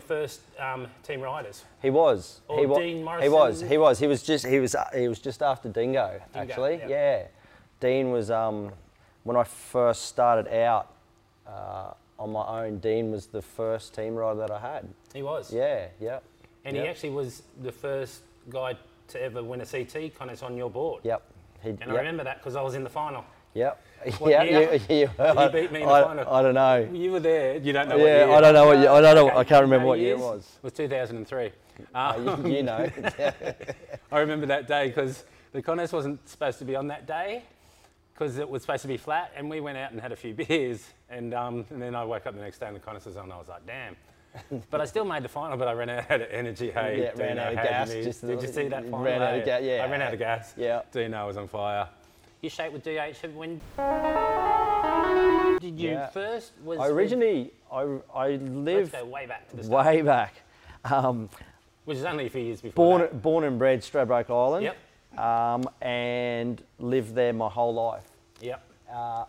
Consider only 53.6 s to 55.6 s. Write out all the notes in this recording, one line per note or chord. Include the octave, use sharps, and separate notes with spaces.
C#4
D#4
D#4
A4
F#4
G#4
A4
G#4
D#4
E4
F#4
F#4
E4
F#4